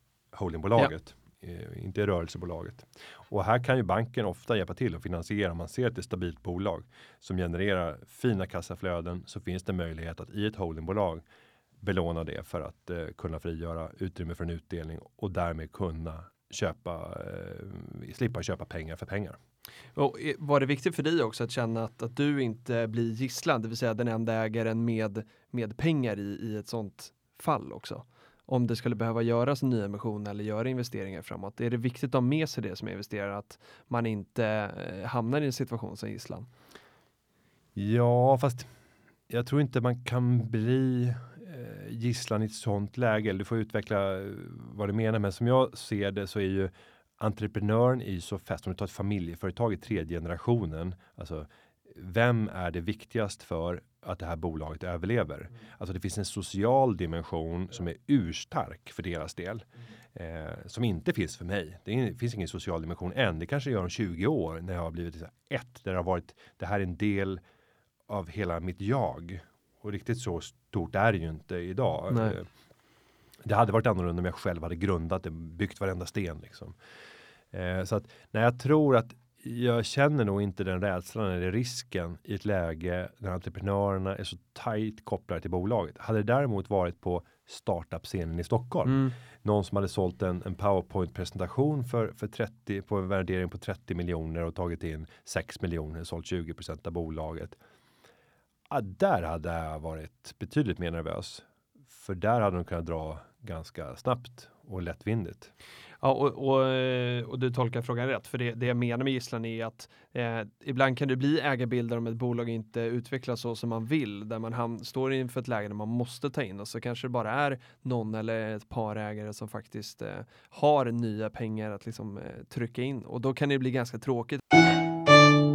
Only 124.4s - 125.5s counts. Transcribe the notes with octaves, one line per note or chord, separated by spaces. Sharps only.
E3 F#5
D3 D5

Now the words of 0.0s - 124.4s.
holdingbolaget. Ja. Eh, inte i rörelsebolaget. Och här kan ju banken ofta hjälpa till att finansiera. Om man ser att det är ett stabilt bolag som genererar fina kassaflöden så finns det möjlighet att i ett holdingbolag belåna det för att eh, kunna frigöra utrymme för en utdelning och därmed kunna köpa, eh, slippa köpa pengar för pengar. Och var det viktigt för dig också att känna att, att du inte blir gisslan, det vill säga den enda ägaren med, med pengar i, i ett sånt fall också? om det skulle behöva göras en nyemission eller göra investeringar framåt? Är det viktigt att ha med sig det som investerare att man inte eh, hamnar i en situation som gisslan? Ja, fast jag tror inte man kan bli eh, gisslan i ett sånt läge. Du får utveckla eh, vad du menar, men som jag ser det så är ju entreprenören i så fäst. Om du tar ett familjeföretag i tredje generationen, alltså vem är det viktigast för att det här bolaget överlever? Mm. Alltså det finns en social dimension som är urstark för deras del. Eh, som inte finns för mig. Det finns ingen social dimension än. Det kanske gör om 20 år när jag har blivit ett. Där det har varit, det här är en del av hela mitt jag. Och riktigt så stort är det ju inte idag. Nej. Eh, det hade varit annorlunda om jag själv hade grundat det, byggt varenda sten liksom. Eh, så att när jag tror att jag känner nog inte den rädslan eller risken i ett läge när entreprenörerna är så tajt kopplade till bolaget. Hade det däremot varit på startup-scenen i Stockholm, mm. någon som hade sålt en, en powerpoint presentation för, för 30 på en värdering på 30 miljoner och tagit in 6 miljoner, sålt 20% av bolaget. Ja, där hade jag varit betydligt mer nervös. För där hade de kunnat dra ganska snabbt och lättvindigt. Ja, och, och, eh, och, du tolkar frågan rätt, för det, det jag menar med gisslan är att eh, ibland kan det bli ägarbilder om ett bolag inte utvecklas så som man vill, där man ham- står inför ett läge där man måste ta in och så kanske det bara är någon eller ett par ägare som faktiskt eh, har nya pengar att liksom, eh, trycka in och då kan det bli ganska tråkigt